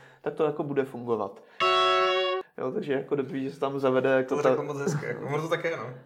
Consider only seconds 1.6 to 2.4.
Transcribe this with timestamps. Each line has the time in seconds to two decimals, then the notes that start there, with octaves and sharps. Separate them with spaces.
1.61 F#4 C#5 E5